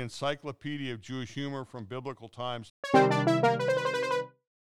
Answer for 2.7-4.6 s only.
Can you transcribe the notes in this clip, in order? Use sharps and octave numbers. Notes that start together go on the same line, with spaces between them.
C#5
C3 D#3 G3 C4 C5
D4 D5
E4 E5
A#3 A#4
B4
C5
B4
C5
B4
C5
B4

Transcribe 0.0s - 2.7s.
Encyclopedia of Jewish Humor from Biblical Times